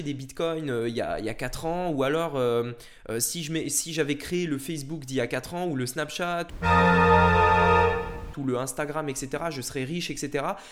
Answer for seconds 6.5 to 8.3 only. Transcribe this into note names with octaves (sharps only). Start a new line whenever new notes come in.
F2 A#4 A5 D#6